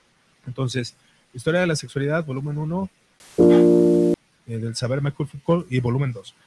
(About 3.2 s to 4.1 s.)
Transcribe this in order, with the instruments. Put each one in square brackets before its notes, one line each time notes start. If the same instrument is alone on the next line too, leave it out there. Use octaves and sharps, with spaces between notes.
[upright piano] F3 A#3 D4 F4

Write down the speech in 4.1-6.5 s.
eh, del saber Michael Foucault, y volumen 2.